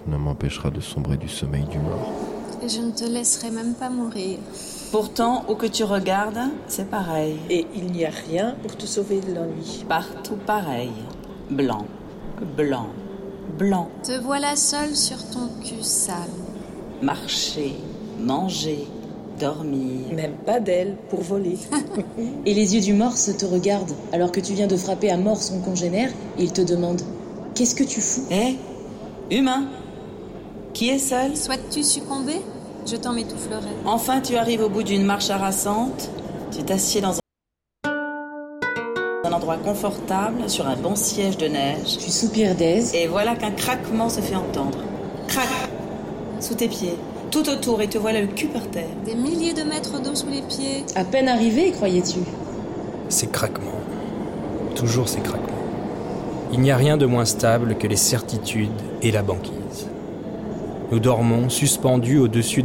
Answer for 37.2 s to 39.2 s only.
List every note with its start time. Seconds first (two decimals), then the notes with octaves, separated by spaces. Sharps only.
37.84 D4
38.62 B4
38.76 A#3
38.96 F#4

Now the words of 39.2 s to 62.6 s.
un endroit confortable, sur un bon siège de neige. Tu soupires d'aise. Et voilà qu'un craquement se fait entendre. Crac Sous tes pieds. Tout autour, et te voilà le cul par terre. Des milliers de mètres d'eau sous les pieds. À peine arrivé, croyais-tu? Ces craquements. Toujours ces craquements. Il n'y a rien de moins stable que les certitudes et la banquise. Nous dormons suspendus au-dessus